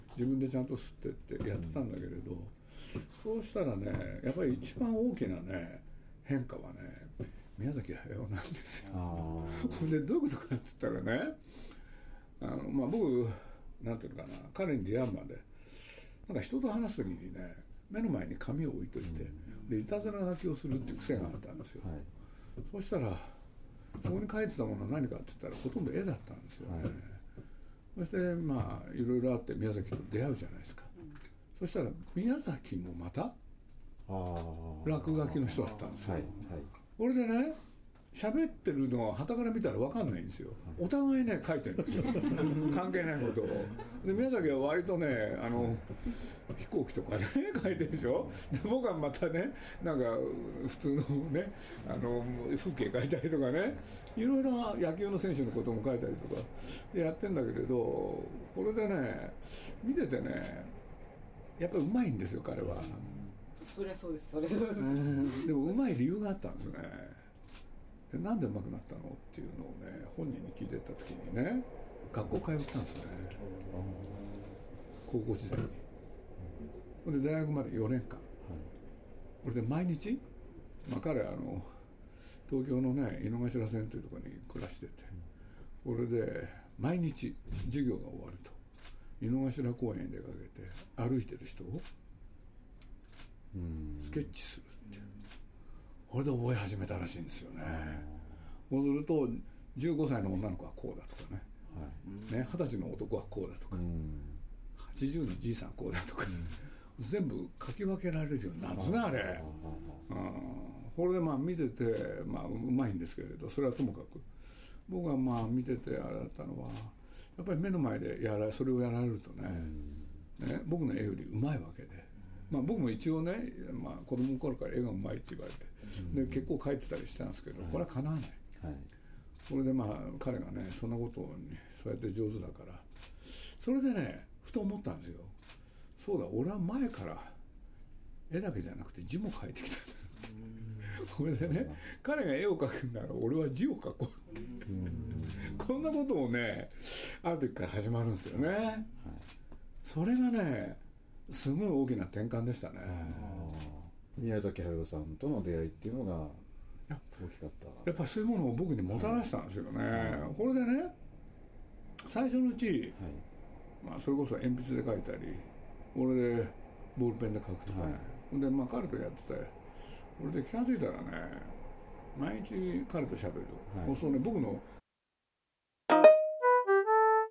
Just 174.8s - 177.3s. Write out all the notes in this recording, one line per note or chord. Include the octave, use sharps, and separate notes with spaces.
F3 D#4
D#5
B4
G4
A4